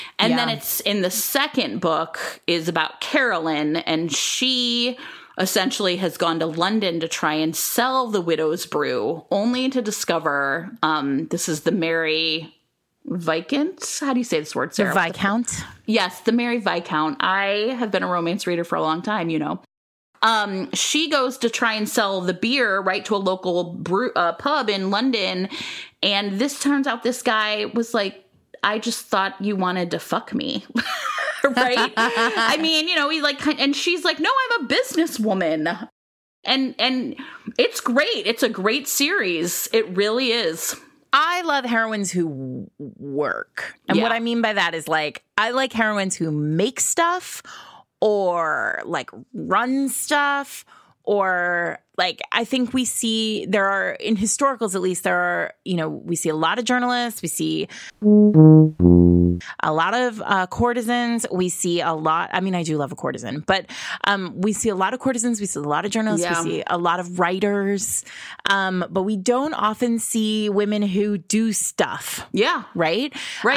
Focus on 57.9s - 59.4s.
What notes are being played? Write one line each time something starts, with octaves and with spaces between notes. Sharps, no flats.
G#3
D#3
F2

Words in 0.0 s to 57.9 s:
and then it's in the second book is about carolyn and she essentially has gone to london to try and sell the widow's brew only to discover um this is the merry Viscount. How do you say this word, Sarah? Viscount. Yes, the Merry Viscount. I have been a romance reader for a long time, you know. Um, she goes to try and sell the beer right to a local brew, uh, pub in London, and this turns out this guy was like, "I just thought you wanted to fuck me." right? I mean, you know, he like, and she's like, "No, I'm a businesswoman," and and it's great. It's a great series. It really is. I love heroines who work. And Yeah. what I mean by that is like, I like heroines who make stuff or like run stuff or like I think we see there are in historicals at least there are you know we see a lot of journalists we see